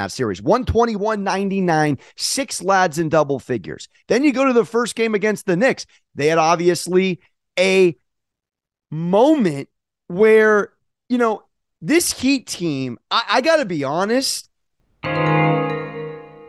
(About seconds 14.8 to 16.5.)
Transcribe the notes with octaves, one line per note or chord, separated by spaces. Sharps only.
D#3 G#3 C#4 F4 C5
B4
A#4
A#4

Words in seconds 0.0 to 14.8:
that series. 121 99, six lads in double figures. Then you go to the first game against the Knicks. They had obviously a moment where, you know, this Heat team, I, I got to be honest,